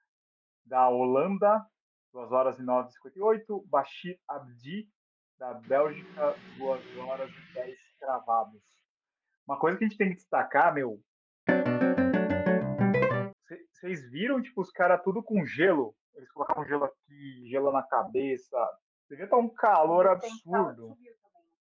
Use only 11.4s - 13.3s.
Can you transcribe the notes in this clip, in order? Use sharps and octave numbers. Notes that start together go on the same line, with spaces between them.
F#3 C4 D4
B2 D4
F#3 C4
F#2 C4
F#3 A3 D4
F#2 D4
F#3 A3
C2
B2 G3
C2 B4
C5
B2 G3 D5